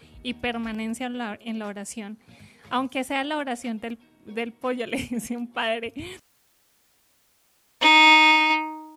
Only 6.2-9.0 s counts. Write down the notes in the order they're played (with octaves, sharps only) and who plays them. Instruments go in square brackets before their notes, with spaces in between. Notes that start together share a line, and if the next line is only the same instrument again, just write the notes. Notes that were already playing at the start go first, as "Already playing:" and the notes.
[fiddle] D#4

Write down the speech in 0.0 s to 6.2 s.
y permanencia en la, oración. Aunque sea la oración del, del pollo, le dice un padre,